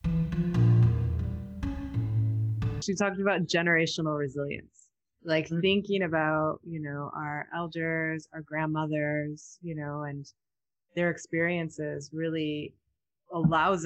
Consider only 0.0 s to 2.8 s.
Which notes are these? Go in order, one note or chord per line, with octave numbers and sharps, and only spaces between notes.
E3
F3
A#1
E2
G3
C#4
A2
D3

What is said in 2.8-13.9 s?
she talked about generational resilience. Like Mhm. thinking about, you know, our elders, our grandmothers, you know, and their experiences really allows